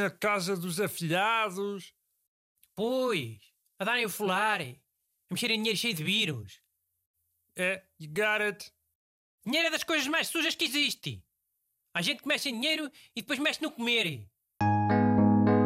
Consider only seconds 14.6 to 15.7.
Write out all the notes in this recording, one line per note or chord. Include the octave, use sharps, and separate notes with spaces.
G#2 G#5
G#3 B3
G#2
G#3 B3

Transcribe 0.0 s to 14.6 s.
à casa dos afilhados. Pois, a darem o folar, a mexerem dinheiro cheio de vírus. É, you got it. Dinheiro é das coisas mais sujas que existe. Há gente que mexe em dinheiro e depois mexe no comer.